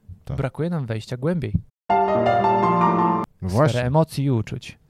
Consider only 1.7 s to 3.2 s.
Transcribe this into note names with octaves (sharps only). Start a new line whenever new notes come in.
G3 F5 A5
D#5
A#2
D5 F5
G3 F5 A5
F3 A5 C6
A#5 D6
A2
A5 C6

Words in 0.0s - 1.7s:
tak. brakuje nam wejścia głębiej.